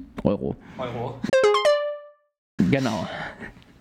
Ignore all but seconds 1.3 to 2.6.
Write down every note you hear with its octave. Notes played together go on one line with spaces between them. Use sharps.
C5
G#4
C6
D5